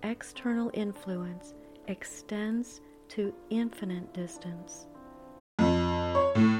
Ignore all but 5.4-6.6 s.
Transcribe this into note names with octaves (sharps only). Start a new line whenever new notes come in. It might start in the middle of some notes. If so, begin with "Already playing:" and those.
F2
C#5
A2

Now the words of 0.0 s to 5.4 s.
external influence extends to infinite distance.